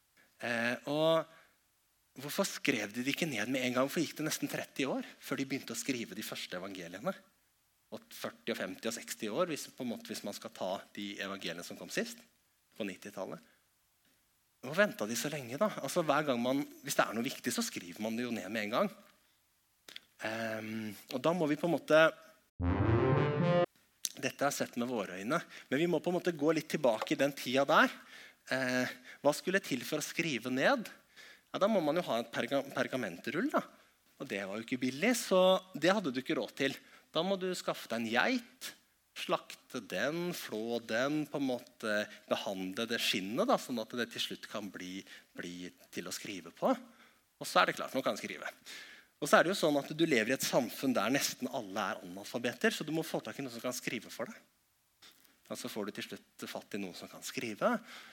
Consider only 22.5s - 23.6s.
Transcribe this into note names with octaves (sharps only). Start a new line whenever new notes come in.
F2
G2
A2
A#2
C3
D3
F3